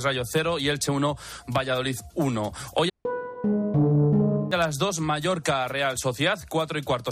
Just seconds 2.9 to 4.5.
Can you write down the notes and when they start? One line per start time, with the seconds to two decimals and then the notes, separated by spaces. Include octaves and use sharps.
3.05 B4
3.44 G#3
3.74 D3
4.13 G#3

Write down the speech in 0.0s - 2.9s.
Rayo 0 y Elche 1, Valladolid 1. Hoy